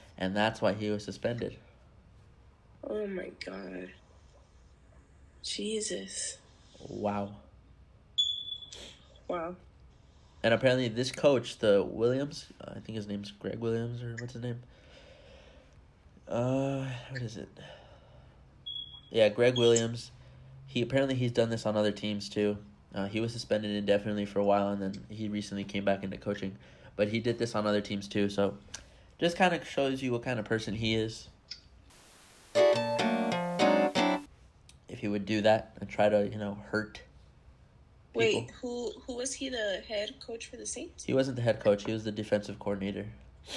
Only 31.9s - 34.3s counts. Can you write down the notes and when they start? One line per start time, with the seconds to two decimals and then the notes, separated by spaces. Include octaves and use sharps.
32.55 E4 F#4 G#4 A4 D5
32.73 A#2 A5
32.99 F#3 A3 A#3 D4
33.32 F3
33.59 F#3 G#3 C4 D4 D#4 F#4
33.95 F#3 C4 D4 E4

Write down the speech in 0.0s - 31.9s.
and that's why he was suspended. oh my god. Jesus. Wow. Wow. And apparently, this coach, the Williams, I think his name's Gregg Williams, or what's his name? Uh, what is it? Yeah, Gregg Williams. He apparently he's done this on other teams too. Uh, he was suspended indefinitely for a while, and then he recently came back into coaching. But he did this on other teams too, so just kind of shows you what kind of person he is.